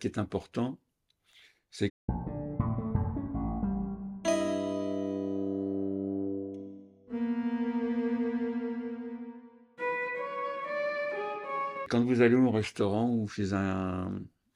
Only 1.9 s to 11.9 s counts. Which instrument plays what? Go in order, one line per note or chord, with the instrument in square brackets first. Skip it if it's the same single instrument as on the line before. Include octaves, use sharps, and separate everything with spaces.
[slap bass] A#1
D3
A2
A3
F#2
C#4
A1
G3
[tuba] G2 [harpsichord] E4 D#5
[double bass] A#3 B3
[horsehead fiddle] B4
C#5
D5
G#4
C#5